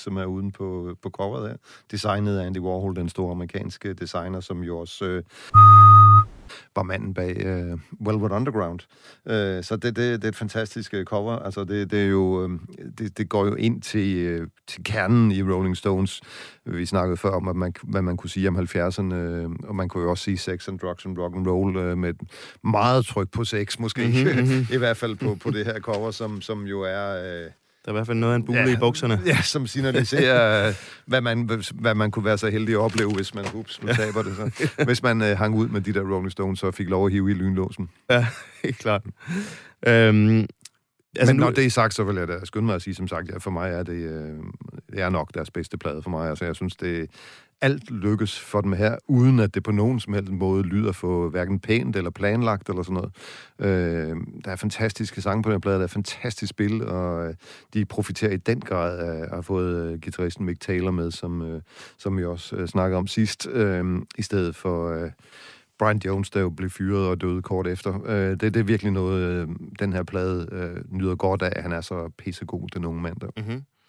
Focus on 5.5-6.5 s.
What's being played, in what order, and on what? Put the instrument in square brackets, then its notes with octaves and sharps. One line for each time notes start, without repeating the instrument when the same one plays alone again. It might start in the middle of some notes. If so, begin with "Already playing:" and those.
[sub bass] G#2 [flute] D#6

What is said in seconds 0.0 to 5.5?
som er uden på, på coveret her. Designet af Andy Warhol, den store amerikanske designer, som jo også øh,